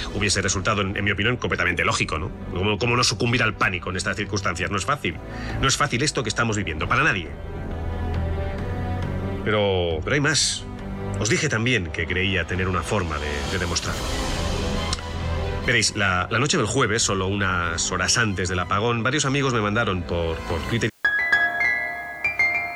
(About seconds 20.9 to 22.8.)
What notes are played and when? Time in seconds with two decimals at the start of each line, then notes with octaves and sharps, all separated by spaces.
21.05 G#6
21.19 B6
21.32 G#6
21.60 C7
21.64 B6
22.24 D7
22.39 C7
22.55 D7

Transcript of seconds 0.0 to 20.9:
hubiese resultado, en, mi opinión, completamente lógico, ¿no? ¿Cómo, ¿Cómo, no sucumbir al pánico en estas circunstancias? No es fácil, no es fácil esto que estamos viviendo, para nadie. Pero, pero hay más. Os dije también que creía tener una forma de demostrarlo. Veréis, la, noche del jueves, solo unas horas antes del apagón, varios amigos me mandaron por, por, Twitter